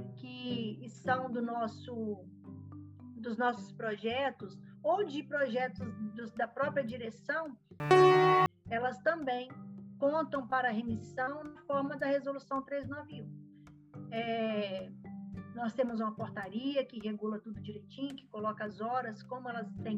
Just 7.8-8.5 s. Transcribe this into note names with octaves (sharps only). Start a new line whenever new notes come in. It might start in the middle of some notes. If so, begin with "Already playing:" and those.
Already playing: D3
F#4
D#3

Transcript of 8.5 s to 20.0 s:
elas também contam para remissão na forma da resolução 391. É, nós temos uma portaria que regula tudo direitinho, que coloca as horas, como elas têm